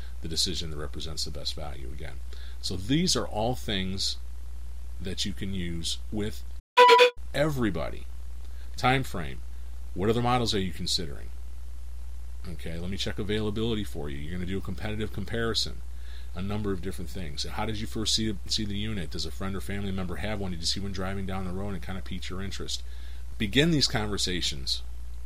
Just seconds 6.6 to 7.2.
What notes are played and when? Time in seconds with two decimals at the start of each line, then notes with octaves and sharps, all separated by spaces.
6.77 B4 B5
6.88 A#4
6.98 B4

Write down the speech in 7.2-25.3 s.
everybody. Time frame. What other models are you considering? Okay, let me check availability for you. You're going to do a competitive comparison, a number of different things. How did you first see see the unit? Does a friend or family member have one? Did you see one driving down the road and kind of piqued your interest? Begin these conversations